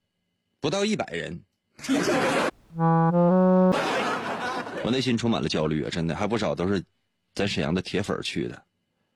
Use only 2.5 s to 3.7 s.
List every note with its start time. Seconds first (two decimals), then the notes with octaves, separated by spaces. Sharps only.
2.73 E3
3.11 F3
3.30 F#3